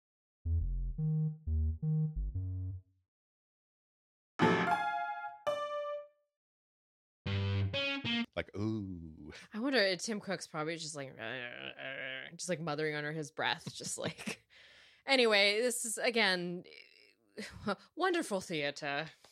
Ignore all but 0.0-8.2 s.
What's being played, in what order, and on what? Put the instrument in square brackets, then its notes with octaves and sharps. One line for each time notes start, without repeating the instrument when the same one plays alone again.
[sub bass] E2
F1
D#3
D#2
D#3
G1
F#2
[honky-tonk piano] A1 D#2 C3 F3 F#3 A3
F5 G#5
D5
[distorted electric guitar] G2
C#4
A#3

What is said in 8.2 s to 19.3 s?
Like, ooh. I wonder if Tim Cook's probably just like just like mothering under his breath, just like anyway, this is again wonderful theater.